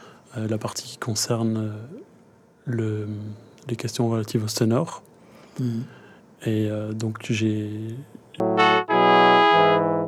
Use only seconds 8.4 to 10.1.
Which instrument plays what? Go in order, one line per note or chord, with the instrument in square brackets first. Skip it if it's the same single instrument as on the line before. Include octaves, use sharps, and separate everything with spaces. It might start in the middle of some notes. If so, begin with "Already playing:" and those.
Already playing: [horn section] A2 F#3
F#4 A4
B2 F#3 E4 G#4
G#2 E3